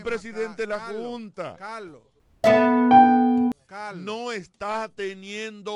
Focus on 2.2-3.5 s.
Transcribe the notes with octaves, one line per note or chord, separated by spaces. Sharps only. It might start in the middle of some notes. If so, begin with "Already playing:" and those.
B3 A4 E5
G5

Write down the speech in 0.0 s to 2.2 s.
el presidente de la Junta. Carlos,